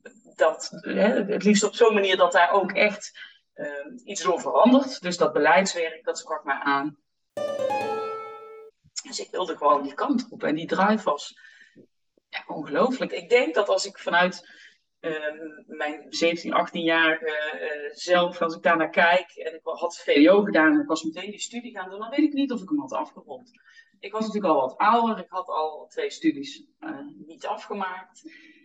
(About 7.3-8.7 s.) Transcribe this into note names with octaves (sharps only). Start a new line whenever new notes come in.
D5
D5
C5
G#5
A4